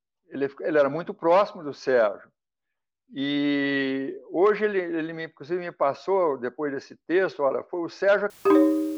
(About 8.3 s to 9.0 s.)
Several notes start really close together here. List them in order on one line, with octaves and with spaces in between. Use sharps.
G4 D#4 C#5